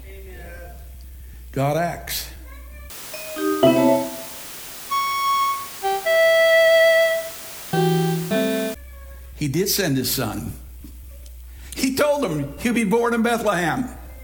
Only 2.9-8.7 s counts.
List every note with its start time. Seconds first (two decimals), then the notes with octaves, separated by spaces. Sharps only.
3.14 D#5
3.36 D#4 G4 D#6
3.63 C3 B3 E4 E5 F#7
3.76 C#5 A5
4.91 C#6
5.83 G4
6.06 E5
7.73 E3 F#4 G4
8.31 G3 A3 C4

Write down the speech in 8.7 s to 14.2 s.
He did send his son. He told him he'll be born in Bethlehem.